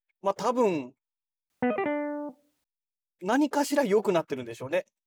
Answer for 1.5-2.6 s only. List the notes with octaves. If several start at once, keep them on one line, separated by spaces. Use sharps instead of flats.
B3
D#5
G4
D4